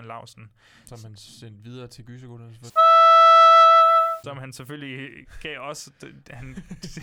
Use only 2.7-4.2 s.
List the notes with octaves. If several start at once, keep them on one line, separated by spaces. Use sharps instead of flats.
E5